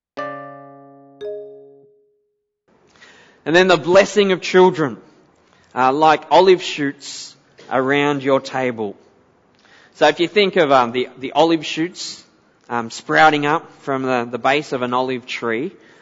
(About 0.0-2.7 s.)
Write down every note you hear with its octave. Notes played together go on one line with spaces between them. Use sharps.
C#3 D5
G#4 D#5